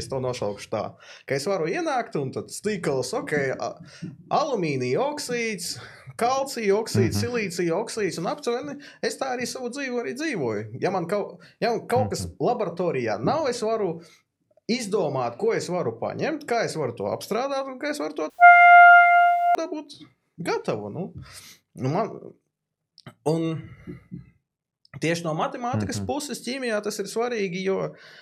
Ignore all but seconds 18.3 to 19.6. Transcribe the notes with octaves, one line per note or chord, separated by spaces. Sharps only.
F5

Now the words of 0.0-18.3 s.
Es to nošaukšu tā, ka es varu ienākt un tad stīkls, ok, alumīnija oksīds. Kalcija oksīds, mm -hmm. silīcija oksīds, un aptuveni es tā arī savu dzīvi arī dzīvoju. Ja man kaut, ja man kaut kas laboratorijā nav, es varu izdomāt, ko es varu paņemt, kā es varu to apstrādāt un kā es varu to